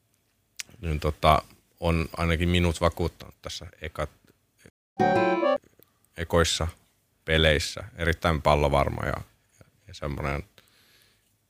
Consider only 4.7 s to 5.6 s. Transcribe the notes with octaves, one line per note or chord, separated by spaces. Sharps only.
D2 F#3 F#4 G5
E4 F4
C4 C#5 D5